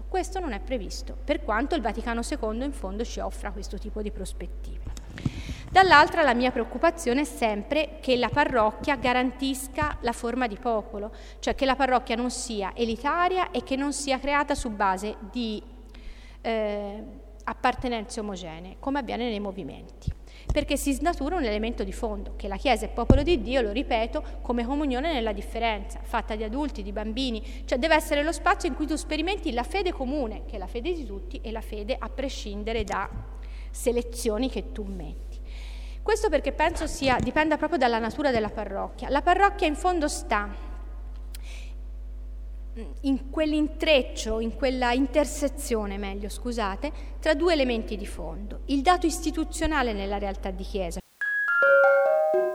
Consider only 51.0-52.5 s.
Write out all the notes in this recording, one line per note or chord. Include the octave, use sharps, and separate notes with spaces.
G#6
F6
C#5
G5
D#5
F#4